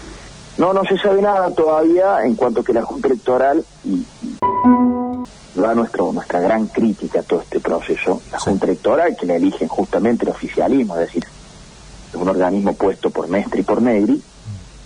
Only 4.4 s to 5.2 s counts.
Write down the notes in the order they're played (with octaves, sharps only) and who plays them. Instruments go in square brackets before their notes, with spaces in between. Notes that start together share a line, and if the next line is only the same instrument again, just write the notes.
[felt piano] B5
B3